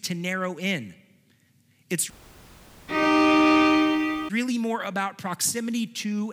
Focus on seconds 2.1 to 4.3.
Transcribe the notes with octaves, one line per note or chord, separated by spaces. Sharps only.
D#4 G4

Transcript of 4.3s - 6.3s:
really more about proximity to